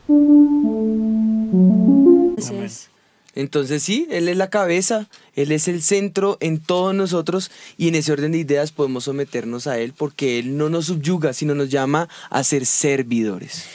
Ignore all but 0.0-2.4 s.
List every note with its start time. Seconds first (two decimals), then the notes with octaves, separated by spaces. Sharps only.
0.09 D4
0.28 D4
0.63 A3
1.52 F#3
1.70 A3
1.88 C#4
2.06 F4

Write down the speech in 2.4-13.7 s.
Así es. Entonces sí, Él es la cabeza, Él es el centro en todos nosotros y en ese orden de ideas podemos someternos a Él porque Él no nos subyuga, sino nos llama a ser servidores.